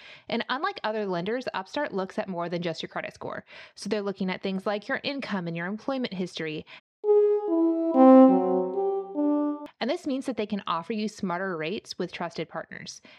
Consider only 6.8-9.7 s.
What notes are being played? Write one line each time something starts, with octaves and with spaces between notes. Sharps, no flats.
G#4
E4
C4
F#3
G4
D4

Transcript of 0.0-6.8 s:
And unlike other lenders, Upstart looks at more than just your credit score. So they're looking at things like your income and your employment history.